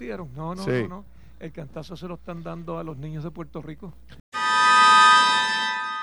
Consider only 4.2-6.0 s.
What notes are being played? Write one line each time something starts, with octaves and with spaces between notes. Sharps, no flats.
A5 B5 D#6 G6 A6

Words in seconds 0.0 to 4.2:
dieron? No, no, Sí. no, no. El cantazo se lo están dando a los niños de Puerto Rico.